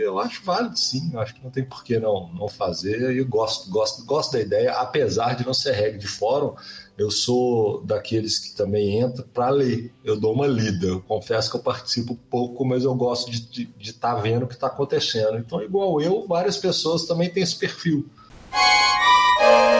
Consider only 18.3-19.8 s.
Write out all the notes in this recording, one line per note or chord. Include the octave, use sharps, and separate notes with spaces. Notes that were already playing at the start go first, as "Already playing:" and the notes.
F#5 G#5 C6 C#6 C7 C#7
B5 D6 A#6
A#3 C5 D5 D#5 G#5